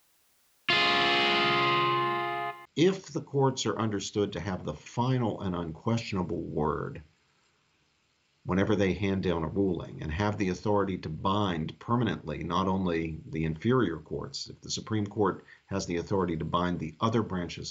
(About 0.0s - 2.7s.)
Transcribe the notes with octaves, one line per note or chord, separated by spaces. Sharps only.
F4 G#4